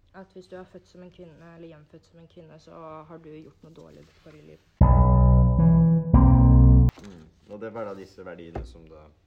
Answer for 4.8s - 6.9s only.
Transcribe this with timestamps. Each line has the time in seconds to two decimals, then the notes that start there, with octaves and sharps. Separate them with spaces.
4.81 B1
5.59 E3
6.13 B1 A#3 C4